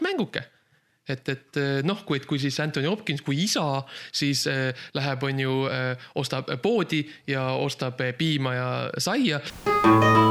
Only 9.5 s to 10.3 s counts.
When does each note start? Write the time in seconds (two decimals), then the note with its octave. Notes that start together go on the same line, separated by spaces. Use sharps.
9.66 G#4
9.84 A2
10.02 D#5
10.15 E4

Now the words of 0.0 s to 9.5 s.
mänguke et, et äh, noh, kui, et kui siis Anthony Hopkins kui isa, siis äh, läheb, on ju äh,, ostab poodi ja ostab piima ja saia,